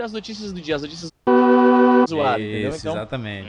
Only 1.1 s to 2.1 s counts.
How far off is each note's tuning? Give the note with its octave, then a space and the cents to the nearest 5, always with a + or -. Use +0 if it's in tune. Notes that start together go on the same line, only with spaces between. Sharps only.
B3 +0 F#4 +45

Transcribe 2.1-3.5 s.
zoadas, entendeu? Então, exatamente.